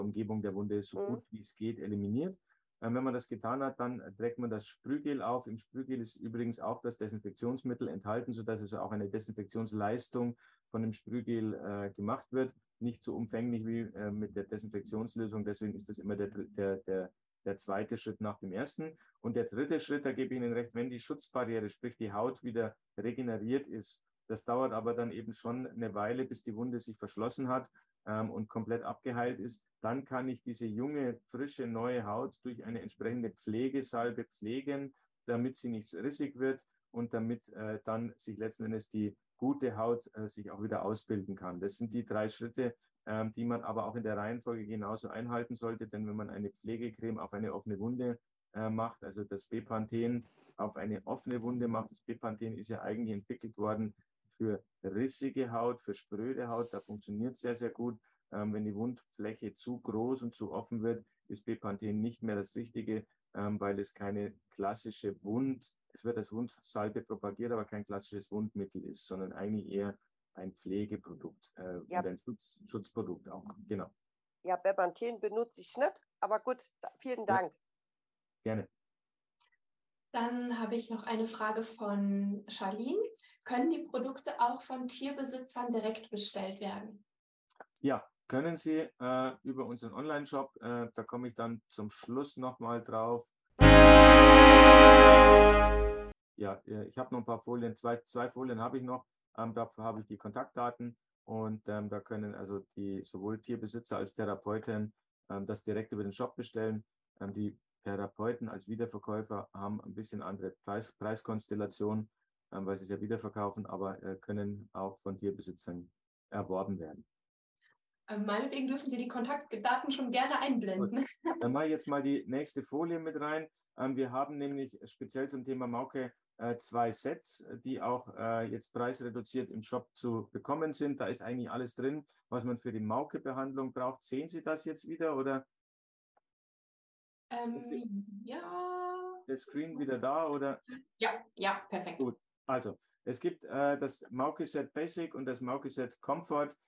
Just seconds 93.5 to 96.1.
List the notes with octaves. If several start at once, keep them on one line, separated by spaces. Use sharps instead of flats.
G#1 G#3 C4 C#4 D#4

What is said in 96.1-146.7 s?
Ja, äh, ich habe noch ein paar Folien, zwei, zwei Folien habe ich noch. Ähm, dafür habe ich die Kontaktdaten und ähm, da können also die sowohl Tierbesitzer als Therapeuten ähm, das direkt über den Shop bestellen. Ähm, die Therapeuten als Wiederverkäufer haben ein bisschen andere Preis, Preiskonstellationen ähm, weil sie es ja wiederverkaufen, aber äh, können auch von Tierbesitzern erworben werden. Also meinetwegen dürfen Sie die Kontaktdaten schon gerne einblenden. Gut. Dann mache ich jetzt mal die nächste Folie mit rein. Ähm, wir haben nämlich speziell zum Thema Mauke äh, zwei Sets, die auch äh, jetzt preisreduziert im Shop zu bekommen sind. Da ist eigentlich alles drin, was man für die Mauke-Behandlung braucht. Sehen Sie das jetzt wieder oder? Ähm, ja. Der Screen wieder da oder? Ja, ja, perfekt. Gut. Also, es gibt äh, das Mauki-Set Basic und das Mauki-Set Comfort.